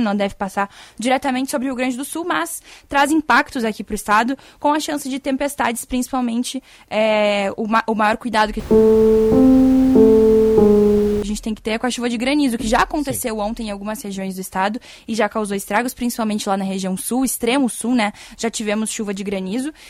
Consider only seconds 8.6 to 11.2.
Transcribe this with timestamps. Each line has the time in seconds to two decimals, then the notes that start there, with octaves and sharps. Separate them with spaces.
8.71 A3
9.32 C4
9.95 A3
10.57 G#3